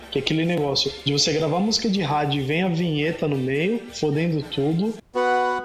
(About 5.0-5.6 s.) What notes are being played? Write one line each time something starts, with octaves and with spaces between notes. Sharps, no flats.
B3 F#4 B4 F#5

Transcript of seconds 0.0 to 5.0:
Que é aquele negócio de você gravar música de rádio e vem a vinheta no meio, fodendo tudo.